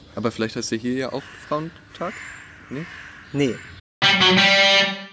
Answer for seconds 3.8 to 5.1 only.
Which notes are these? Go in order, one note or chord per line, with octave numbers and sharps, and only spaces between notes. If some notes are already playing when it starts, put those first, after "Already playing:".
G3
F#3
G3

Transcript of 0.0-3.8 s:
Aber vielleicht heißt der hier ja auch Frauentag? Nee? Nee,